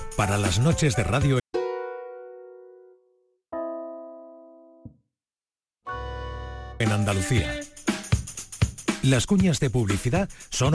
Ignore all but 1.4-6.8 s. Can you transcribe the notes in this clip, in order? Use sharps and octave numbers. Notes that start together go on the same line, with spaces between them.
F#4 A#4 B4
C4 E4 D#5 A5
C2 G#2 F#4 B4 D5 F#5 C#6 F#6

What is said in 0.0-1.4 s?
para las noches de radio